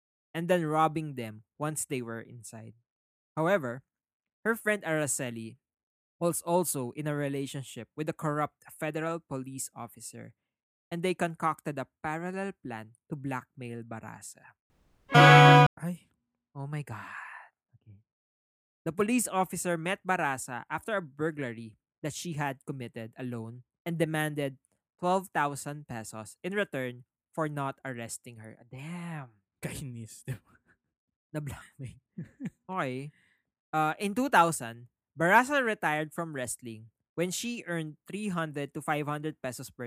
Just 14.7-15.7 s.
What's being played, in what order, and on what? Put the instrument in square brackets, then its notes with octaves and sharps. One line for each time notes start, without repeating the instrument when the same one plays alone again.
[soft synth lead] D3 [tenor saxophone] B3 [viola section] C#4 E4 C#5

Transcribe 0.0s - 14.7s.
and then robbing them once they were inside. However, her friend Araceli was also in a relationship with a corrupt federal police officer, and they concocted a parallel plan to blackmail Barasa.